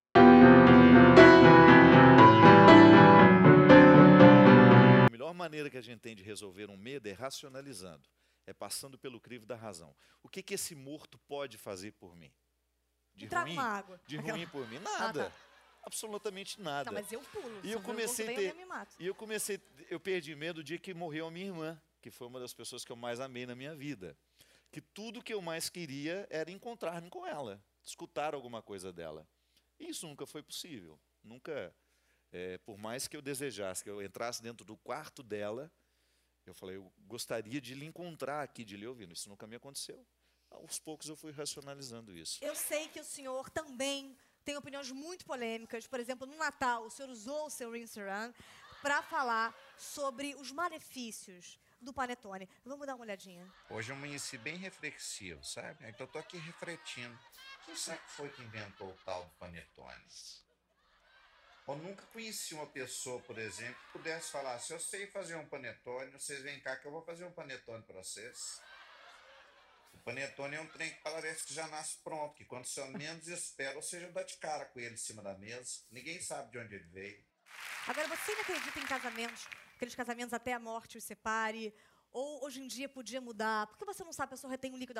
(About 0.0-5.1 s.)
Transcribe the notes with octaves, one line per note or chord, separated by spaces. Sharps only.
E2 F4 G4
C3 F3
E2
C3 F3
F2 E4 F#4
C3 E3
F2
C3 E3
A2
E3 G3
A2 D4 E4
E3 G3
F#2
D3 F#3
F#2 C4 D4
D3 F#3
C2 C4 D4
B2 G3
C2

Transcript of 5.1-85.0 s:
melhor maneira que a gente tem de resolver um medo é racionalizando, é passando pelo crivo da razão. O que, que esse morto pode fazer por mim? De Traga ruim? água. De Aquela- ruim por mim? Nada. Ah, tá. Absolutamente nada. Não, mas eu pulo. E eu comecei ter, eu mato. e eu comecei, eu perdi medo o dia que morreu a minha irmã, que foi uma das pessoas que eu mais amei na minha vida. Que tudo que eu mais queria era encontrar-me com ela, escutar alguma coisa dela. E isso nunca foi possível. Nunca, é, por mais que eu desejasse que eu entrasse dentro do quarto dela, eu falei, eu gostaria de lhe encontrar aqui, de lhe ouvir. Isso nunca me aconteceu. Aos poucos eu fui racionalizando isso. Eu sei que o senhor também tem opiniões muito polêmicas. Por exemplo, no Natal, o senhor usou o seu Instagram para falar sobre os malefícios do panetone. Vamos dar uma olhadinha. Hoje eu amanheci bem reflexivo, sabe? Então eu tô aqui refletindo. Quem será que foi que inventou o tal do panetone? Eu nunca conheci uma pessoa, por exemplo, que pudesse falar: se eu sei fazer um panetone, vocês vêm cá que eu vou fazer um panetone para vocês. O panetone é um trem que parece que já nasce pronto, que quando você menos espera, você já dá de cara com ele em cima da mesa. Ninguém sabe de onde ele veio. Agora, você ainda acredita em casamentos, aqueles casamentos até a morte os separe? Ou hoje em dia podia mudar? Porque você não sabe, a pessoa retém um líquido